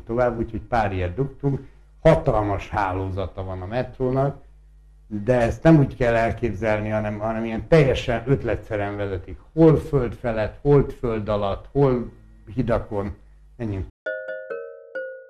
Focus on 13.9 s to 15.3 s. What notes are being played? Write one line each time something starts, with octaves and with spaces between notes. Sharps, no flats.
C5 D#5
C5 D#5
A#4 C#5
C5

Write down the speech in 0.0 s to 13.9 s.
tovább, úgyhogy pár ilyet dugtunk. Hatalmas hálózata van a metrónak, de ezt nem úgy kell elképzelni, hanem, hanem ilyen teljesen ötletszeren vezetik. Hol föld felett, hol föld alatt, hol hidakon. Menjünk